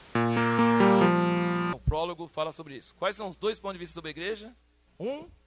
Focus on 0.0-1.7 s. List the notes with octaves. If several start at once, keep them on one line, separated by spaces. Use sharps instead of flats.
A#2
A#3
A#3
G3
F3